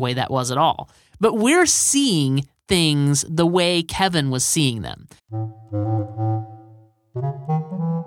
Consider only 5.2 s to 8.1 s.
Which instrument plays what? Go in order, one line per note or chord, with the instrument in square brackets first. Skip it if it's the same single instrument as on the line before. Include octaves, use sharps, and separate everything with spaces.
[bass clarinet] A2
G#2
A2
G#2
A2
B2
C#3
D#3
F#3
E3